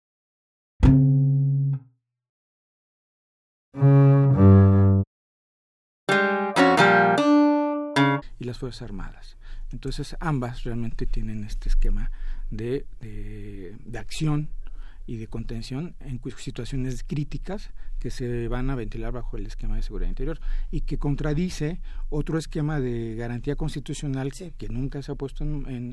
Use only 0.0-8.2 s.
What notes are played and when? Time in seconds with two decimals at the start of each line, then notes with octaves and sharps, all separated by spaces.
0.83 C#3 C4
3.77 C#3
4.34 G2
6.09 G3 G#3
6.56 F2 C#4 F#4 C#5
6.77 A#2 F3 G3
7.18 D4
7.96 C#3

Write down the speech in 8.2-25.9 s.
y las fuerzas armadas entonces ambas realmente tienen este esquema de, de, de acción y de contención en situaciones críticas que se van a ventilar bajo el esquema de seguridad interior y que contradice otro esquema de garantía constitucional que nunca se ha puesto en, en-